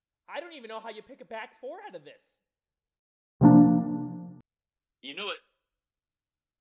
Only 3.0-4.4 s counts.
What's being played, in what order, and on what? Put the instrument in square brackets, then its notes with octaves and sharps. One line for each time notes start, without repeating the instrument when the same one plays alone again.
[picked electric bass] C3 F3 A#3 D4